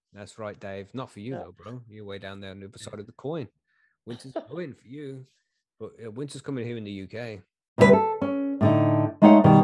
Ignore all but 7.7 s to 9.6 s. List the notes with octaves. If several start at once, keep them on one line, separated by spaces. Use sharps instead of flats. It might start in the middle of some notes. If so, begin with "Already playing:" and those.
D2 C3 G3 G#4 B4
A4
C#4
A2 D3 D#4
G#3 A3 D#4 C#5 F5 F#5
B2 D#3 G3